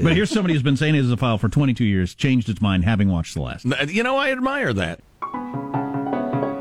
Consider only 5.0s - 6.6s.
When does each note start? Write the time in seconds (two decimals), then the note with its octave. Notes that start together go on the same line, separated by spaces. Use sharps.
5.22 C#6
5.33 B3 G#5 B5
5.54 C#3
5.74 C#3 F#5 A5
5.94 C#3
6.06 F#5
6.13 B3 C#5 E5
6.33 C#3
6.43 C#5